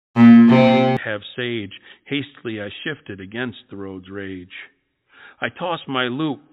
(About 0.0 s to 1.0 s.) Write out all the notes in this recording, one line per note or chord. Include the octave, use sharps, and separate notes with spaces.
A#2
C3